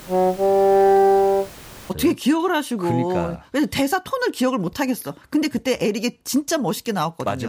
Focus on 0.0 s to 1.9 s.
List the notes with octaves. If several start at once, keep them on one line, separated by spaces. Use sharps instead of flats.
F#3
G3